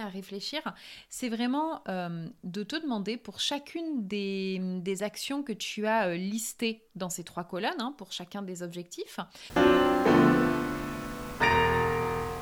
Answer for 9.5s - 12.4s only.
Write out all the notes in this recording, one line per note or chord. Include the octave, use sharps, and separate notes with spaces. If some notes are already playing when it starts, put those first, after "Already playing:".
F#3 C4 D4 F4 C5
D3 F3 A3 B3
E1 A#5 A6 A#6 D7 F7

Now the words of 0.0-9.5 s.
à réfléchir, c'est vraiment euh, de te demander pour chacune des, actions que tu as euh, listées dans ces trois colonnes, hein, pour chacun des objectifs,